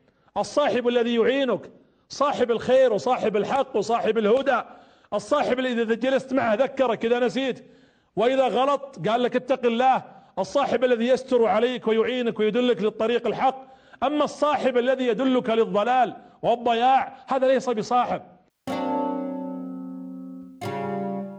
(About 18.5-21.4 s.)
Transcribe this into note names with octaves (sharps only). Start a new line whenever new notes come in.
F#3 A#3 C4 D4
C#3 G3 F4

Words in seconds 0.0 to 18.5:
الصاحب الذي يعينك. صاحب الخير وصاحب الحق وصاحب الهدى. الصاحب الذي إذا جلست معه ذكرك إذا نسيت. وإذا غلط قال لك اتق الله الصاحب الذي يستر عليك ويعينك ويدلك للطريق الحق. أما الصاحب الذي يدلك للضلال والضياع هذا ليس بصاحب.